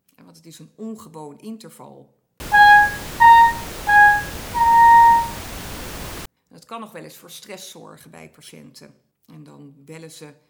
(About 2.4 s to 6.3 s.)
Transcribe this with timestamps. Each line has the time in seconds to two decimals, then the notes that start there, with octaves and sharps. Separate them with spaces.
2.53 G#5
3.20 A#5
3.88 G#5
4.56 A#5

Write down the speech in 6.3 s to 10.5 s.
Het kan nog wel eens voor stress zorgen bij patiënten. En dan bellen ze